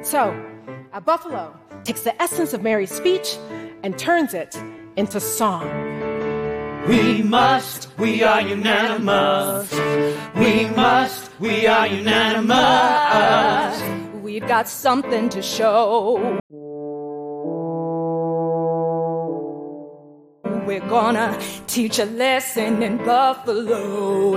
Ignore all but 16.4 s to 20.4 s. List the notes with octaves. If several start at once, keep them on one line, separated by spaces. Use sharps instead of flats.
D3
E3
D3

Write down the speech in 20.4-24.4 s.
We're gonna teach a lesson in Buffalo.